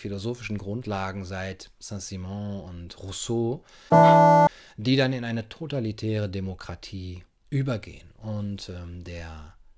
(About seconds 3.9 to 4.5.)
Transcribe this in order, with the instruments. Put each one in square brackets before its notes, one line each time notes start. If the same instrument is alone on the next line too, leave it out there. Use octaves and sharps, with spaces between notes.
[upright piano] E3 [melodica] D4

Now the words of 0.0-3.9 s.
philosophischen Grundlagen seit Saint-Simon und Rousseau,